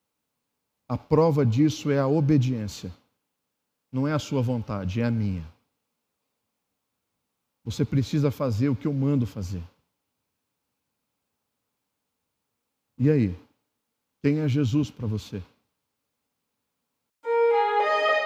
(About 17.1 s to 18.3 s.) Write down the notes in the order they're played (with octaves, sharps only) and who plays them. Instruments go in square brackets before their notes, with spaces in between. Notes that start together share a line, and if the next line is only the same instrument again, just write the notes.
[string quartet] A#4
G#4
D#5